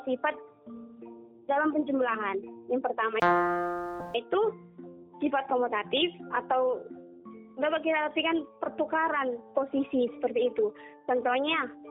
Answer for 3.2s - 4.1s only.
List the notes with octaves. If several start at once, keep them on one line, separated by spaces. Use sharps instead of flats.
F3